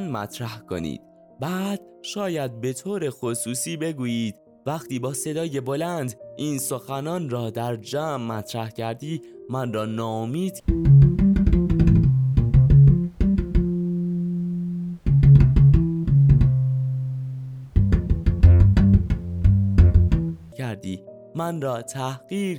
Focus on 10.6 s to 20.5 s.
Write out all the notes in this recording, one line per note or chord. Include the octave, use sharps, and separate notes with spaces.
E3
C#3
F3
G3
G3
E3
F3
E3
G2
G#2
A#2
C3
A#2
C3
C#3
F3
G3
F3
F3
C#3
C#3
A#2
C3
C#3
E3
C#3
A#2
C3
G2
F2
E2
F2
F2
G2
G2
F2
F2
G2
F2
F2
E2